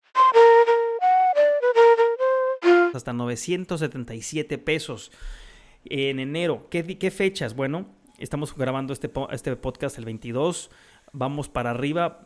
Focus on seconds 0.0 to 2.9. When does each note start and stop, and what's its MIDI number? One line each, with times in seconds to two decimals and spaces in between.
0.16 0.30 84
0.34 0.65 70
0.66 1.00 70
1.00 1.32 78
1.35 1.61 74
1.61 1.71 71
1.75 1.96 70
1.97 2.18 70
2.18 2.52 72
2.64 2.83 65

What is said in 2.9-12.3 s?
hasta 977 pesos. En enero, ¿qué, qué fechas? Bueno, estamos grabando este, este podcast el 22, Vamos para arriba,